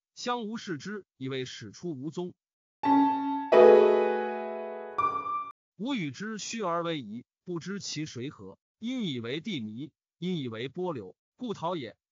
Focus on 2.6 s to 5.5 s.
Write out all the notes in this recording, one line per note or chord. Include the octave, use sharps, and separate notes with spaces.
C#4 A5
A3 F#4 G#4 B4 D#5 E5
D6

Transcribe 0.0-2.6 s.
相无视之，以为始出无踪。